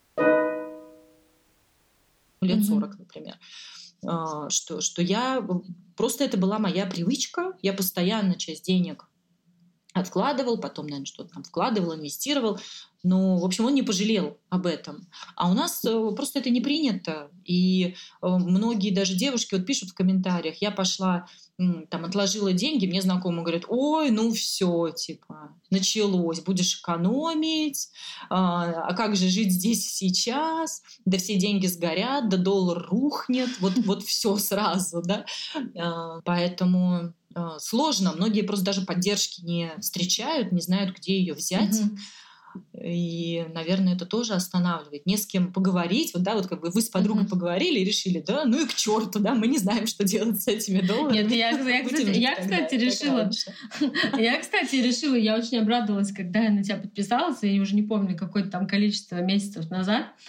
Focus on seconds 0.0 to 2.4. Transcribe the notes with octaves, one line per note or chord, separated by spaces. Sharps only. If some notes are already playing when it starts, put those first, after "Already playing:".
D#4 B4 D#5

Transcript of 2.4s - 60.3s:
лет 40, например что, что я просто это была моя привычка, я постоянно часть денег откладывал, потом, наверное, что-то там вкладывал, инвестировал. Но, в общем, он не пожалел об этом. А у нас э, просто это не принято. И э, многие даже девушки вот пишут в комментариях, я пошла там отложила деньги, мне знакомые говорят, ой, ну все, типа, началось, будешь экономить, а, а как же жить здесь сейчас, да все деньги сгорят, да доллар рухнет, вот, вот все сразу, да, а, поэтому а, сложно, многие просто даже поддержки не встречают, не знают, где ее взять. И, наверное, это тоже останавливает. Не с кем поговорить. Вот, да, вот как бы вы с подругой mm-hmm. поговорили и решили, да, ну и к черту, да, мы не знаем, что делать с этими долларами. Нет, я, я, кстати, я, кстати решила, я, кстати, решила, я очень обрадовалась, когда я на тебя подписалась, я уже не помню, какое-то там количество месяцев назад,